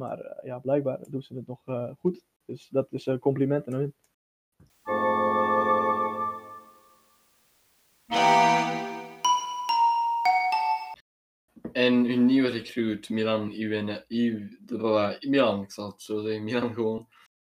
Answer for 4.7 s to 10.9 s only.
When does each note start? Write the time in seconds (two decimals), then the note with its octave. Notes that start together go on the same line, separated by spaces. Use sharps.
4.87 F2 G#2 A3 A5 C#6 D6
8.11 E3 A#3 B3 G4
9.25 B5
9.69 A#5
10.25 F#5
10.52 A5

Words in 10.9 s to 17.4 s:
En hun nieuwe recruit, Milan Iwene, Milan, ik zal het zo zeggen, Milan gewoon.